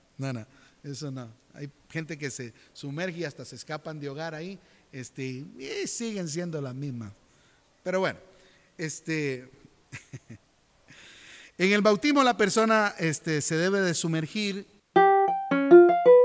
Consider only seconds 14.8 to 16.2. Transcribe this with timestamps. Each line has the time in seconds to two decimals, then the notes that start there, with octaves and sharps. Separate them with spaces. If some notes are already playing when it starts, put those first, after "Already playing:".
14.96 G4
15.28 G5
15.51 C#4
15.71 F4
15.89 F5
16.06 B4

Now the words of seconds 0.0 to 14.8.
no, no, eso no. Hay gente que se sumerge y hasta se escapan de hogar ahí este, y siguen siendo las mismas. Pero bueno, este... En el bautismo la persona este, se debe de sumergir,